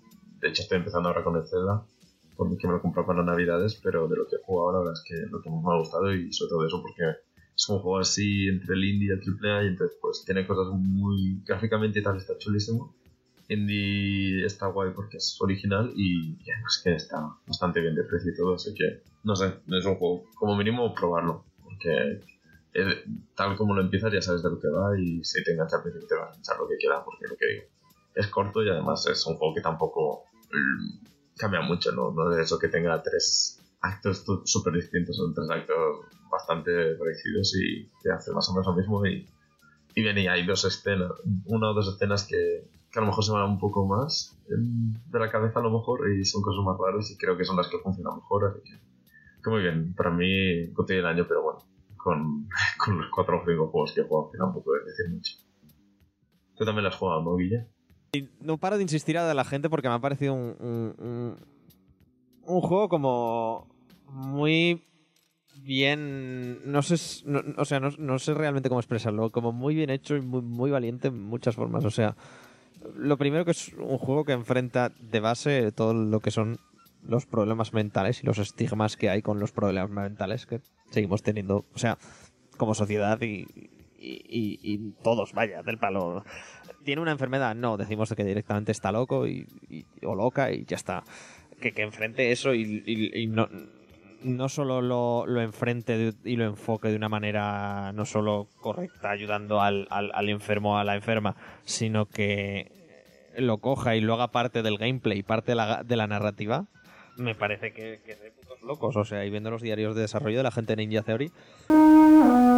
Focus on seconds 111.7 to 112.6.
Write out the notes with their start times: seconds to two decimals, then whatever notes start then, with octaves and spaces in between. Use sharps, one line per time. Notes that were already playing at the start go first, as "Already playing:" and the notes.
Already playing: D#4
112.23 B3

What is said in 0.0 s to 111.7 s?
hecho, estoy empezando ahora con el Zelda, porque me lo compré para Navidades, pero de lo que he jugado, la verdad es que lo que más me ha gustado y sobre todo eso, porque es un juego así entre el indie y el AAA, y entonces, pues tiene cosas muy. gráficamente y tal, está chulísimo. Indie está guay porque es original y, además que está bastante bien de precio y todo, así que no sé, es un juego, como mínimo probarlo, porque tal como lo empiezas ya sabes de lo que va y si te engancha al principio te vas a echar lo que quieras porque lo que digo es corto y además es un juego que tampoco mm, cambia mucho, ¿no? No es eso que tenga tres actos súper distintos, son tres actos bastante parecidos y te hace más o menos lo mismo y, y bien, y hay dos escenas, una o dos escenas que, que a lo mejor se van un poco más de la cabeza a lo mejor y son cosas más raras y creo que son las que funcionan mejor, así que, que muy bien, para mí contiene el año, pero bueno, con, con los cuatro o cinco juegos que he jugado, que tampoco es decir mucho. Tú también las has jugado, ¿no, Guille? No paro de insistir a la gente porque me ha parecido un, un, un, juego como muy bien, no sé, o sea, no, sé realmente cómo expresarlo, como muy bien hecho y muy, muy valiente en muchas formas. O sea, lo primero que es un juego que enfrenta de base todo lo que son los problemas mentales y los estigmas que hay con los problemas mentales que seguimos teniendo, o sea, como sociedad y, y, todos, vaya, del palo. ¿Tiene una enfermedad? No, decimos que directamente está loco y, o loca y ya está. Que, que enfrente eso y, no, no solo lo, lo enfrente y lo enfoque de una manera no solo correcta, ayudando al, al, enfermo o a la enferma, sino que lo coja y lo haga parte del gameplay, parte de la, de la narrativa, me parece que, que de putos locos. O sea, y viendo los diarios de desarrollo de la gente de Ninja Theory,